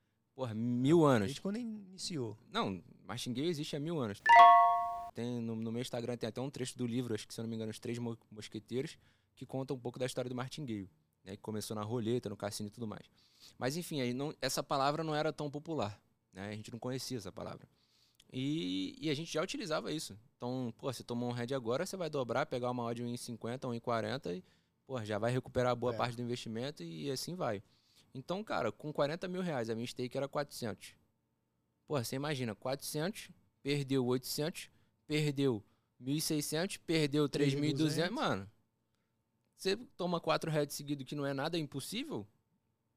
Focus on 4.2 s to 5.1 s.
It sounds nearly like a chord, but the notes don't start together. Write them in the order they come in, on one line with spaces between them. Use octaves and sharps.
A6 A#5 B6 F5 C#6